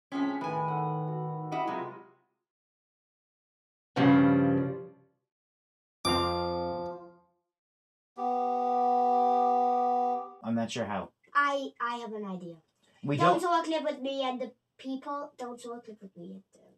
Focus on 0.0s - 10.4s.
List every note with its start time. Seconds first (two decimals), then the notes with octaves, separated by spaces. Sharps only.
0.12 A2 F3 C4 C#4 G#4 B6
0.41 A2 D#3 B4 G#5
0.68 A4 C#5 F#5
1.08 F#4
1.52 G3 E4 D#5 F#5
1.67 C3 F#3 G#3 F4
3.96 G2 C#3 F3 G3
6.05 F2 F3 C4 C5 F5 D6
8.17 B3 G4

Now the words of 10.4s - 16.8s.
I'm not sure how. I I have an idea. We don't don't. show a clip with me and the people. Don't show a clip with me and them.